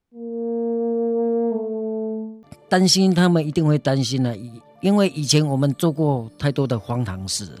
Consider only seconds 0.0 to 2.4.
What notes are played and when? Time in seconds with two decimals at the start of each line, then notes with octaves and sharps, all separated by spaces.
0.14 A#3
1.52 A3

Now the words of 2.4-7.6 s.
担心他们一定会担心的。因为以前我们做过太多的荒唐事。